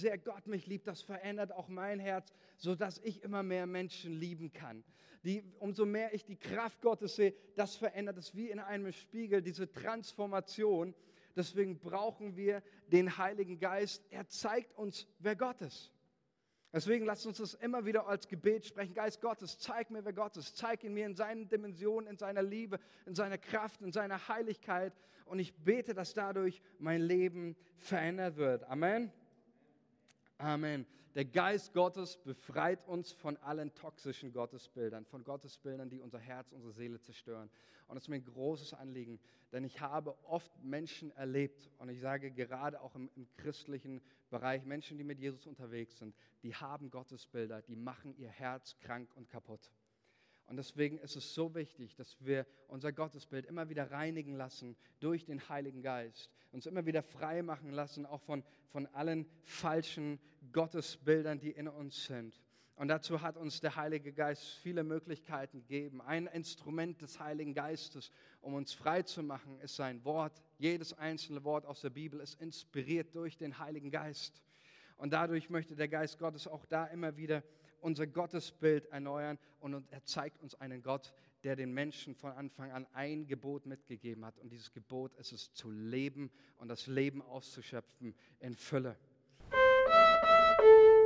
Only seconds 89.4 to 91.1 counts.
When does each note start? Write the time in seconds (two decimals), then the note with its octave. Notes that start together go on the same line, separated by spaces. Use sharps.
89.53 C5
89.89 E5
90.25 E5
90.62 A4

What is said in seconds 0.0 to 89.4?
sehr Gott mich liebt, das verändert auch mein Herz, sodass ich immer mehr Menschen lieben kann. Die, umso mehr ich die Kraft Gottes sehe, das verändert es wie in einem Spiegel, diese Transformation. Deswegen brauchen wir den Heiligen Geist. Er zeigt uns, wer Gott ist. Deswegen lasst uns das immer wieder als Gebet sprechen. Geist Gottes, zeig mir, wer Gott ist. Zeig ihn mir in seinen Dimensionen, in seiner Liebe, in seiner Kraft, in seiner Heiligkeit. Und ich bete, dass dadurch mein Leben verändert wird. Amen. Amen. Der Geist Gottes befreit uns von allen toxischen Gottesbildern, von Gottesbildern, die unser Herz, unsere Seele zerstören. Und das ist mir ein großes Anliegen, denn ich habe oft Menschen erlebt, und ich sage gerade auch im, im christlichen Bereich, Menschen, die mit Jesus unterwegs sind, die haben Gottesbilder, die machen ihr Herz krank und kaputt. Und deswegen ist es so wichtig, dass wir unser Gottesbild immer wieder reinigen lassen durch den Heiligen Geist, uns immer wieder frei machen lassen, auch von, von allen falschen Gottesbildern, die in uns sind. Und dazu hat uns der Heilige Geist viele Möglichkeiten gegeben. Ein Instrument des Heiligen Geistes, um uns frei zu machen, ist sein Wort. Jedes einzelne Wort aus der Bibel ist inspiriert durch den Heiligen Geist. Und dadurch möchte der Geist Gottes auch da immer wieder unser Gottesbild erneuern und er zeigt uns einen Gott, der den Menschen von Anfang an ein Gebot mitgegeben hat. Und dieses Gebot ist es zu leben und das Leben auszuschöpfen in Fülle.